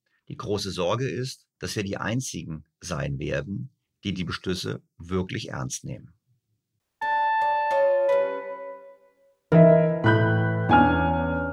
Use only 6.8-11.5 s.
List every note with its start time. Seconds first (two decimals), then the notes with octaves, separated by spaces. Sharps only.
7.02 D4 A5
7.41 D5
7.71 F4 C#5 D#5
8.09 G3 C#4 B4
9.52 E3 A#4 D#5 E5
10.04 A2 B4 B5 F#6 G6
10.69 E2 C#4 D4 G#5 F6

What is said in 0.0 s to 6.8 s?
Die große Sorge ist, dass wir die einzigen sein werden, die die Beschlüsse wirklich ernst nehmen.